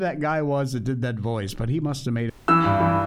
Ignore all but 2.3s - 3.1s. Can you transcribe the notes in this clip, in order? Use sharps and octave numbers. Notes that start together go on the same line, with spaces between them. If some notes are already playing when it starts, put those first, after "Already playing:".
E3 E6
G2
E3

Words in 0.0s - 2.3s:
that guy was that did that voice, but he must have made